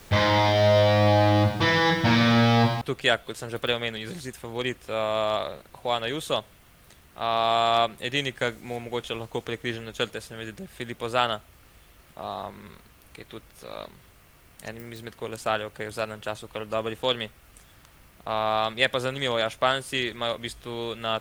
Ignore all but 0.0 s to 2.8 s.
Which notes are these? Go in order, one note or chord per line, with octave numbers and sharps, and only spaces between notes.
G#2
E3
A#2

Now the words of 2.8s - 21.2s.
tukaj, ja, kot sem že prej omenil, izrazit favorit uh, Juana Juso. Uh, edini, ki mu mogoče lahko prekrižem načrte, se mi zdi, da je Filipo Zana, um, ki je tudi um, enim izmed kolesarjev, ki je v zadnjem času kar v dobri formi. Um, je pa zanimivo, ja, Španci imajo v bistvu na